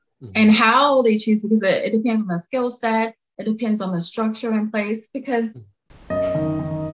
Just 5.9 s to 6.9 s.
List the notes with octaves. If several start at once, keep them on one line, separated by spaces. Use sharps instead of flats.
F#2 D#5
D#3
D#3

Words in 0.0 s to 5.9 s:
Yeah. Mm-hmm. And how they choose because it, it depends on the skill set, it depends on the structure in place. Because mm-hmm.